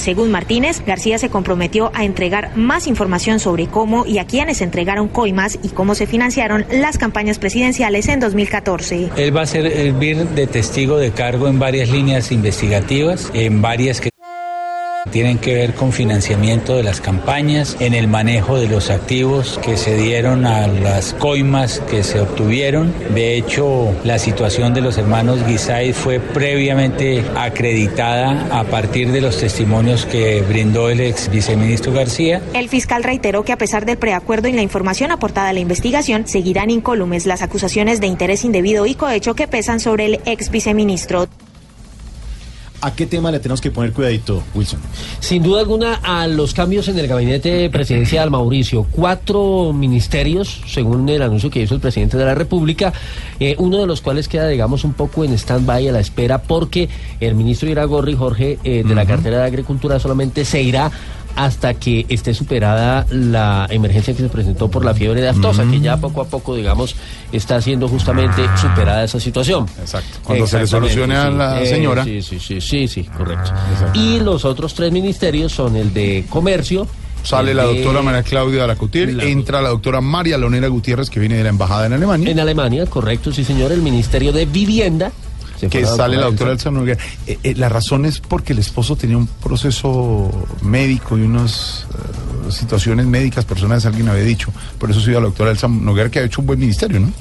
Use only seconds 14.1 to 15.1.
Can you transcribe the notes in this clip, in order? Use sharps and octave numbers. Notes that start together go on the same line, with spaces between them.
F4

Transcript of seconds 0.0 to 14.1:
Según Martínez, García se comprometió a entregar más información sobre cómo y a quiénes entregaron coimas y cómo se financiaron las campañas presidenciales en 2014. Él va a servir de testigo de cargo en varias líneas investigativas, en varias que